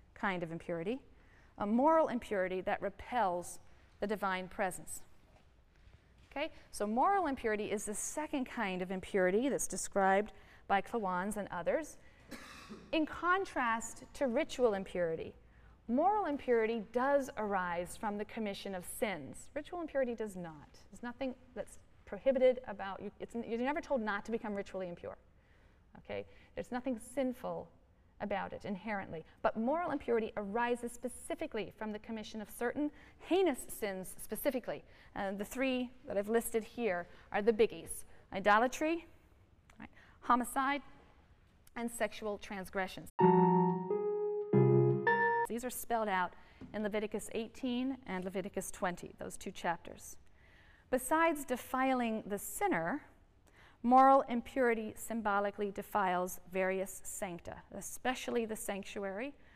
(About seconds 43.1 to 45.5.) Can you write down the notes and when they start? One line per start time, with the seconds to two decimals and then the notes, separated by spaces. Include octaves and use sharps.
43.19 F3 G3 F#4 A5 A#5
43.90 G#4
44.53 C3 G3 F4 G#4
45.07 A#4 A#5 A6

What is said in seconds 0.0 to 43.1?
kind of impurity a moral impurity that repels the divine presence. Okay, so moral impurity is the second kind of impurity that's described by Klawans and others. In contrast to ritual impurity, moral impurity does arise from the commission of sins. Ritual impurity does not. There's nothing that's prohibited about you. you're never told not to become ritually impure. Okay, there's nothing sinful about it inherently. But moral impurity arises specifically from the commission of certain heinous sins, specifically. Uh, the three that I've listed here are the biggies idolatry, right, homicide, and sexual transgressions.